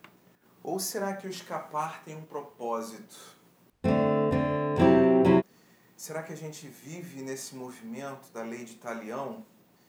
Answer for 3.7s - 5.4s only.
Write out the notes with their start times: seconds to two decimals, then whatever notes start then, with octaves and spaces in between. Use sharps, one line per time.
3.84 D3 A3 C4
4.31 D3 A3 C4
4.77 C3 F#3 C4 E4 G4
5.25 C3 F#3 C4 E4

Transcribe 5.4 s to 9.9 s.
Será que a gente vive nesse movimento da lei de talião?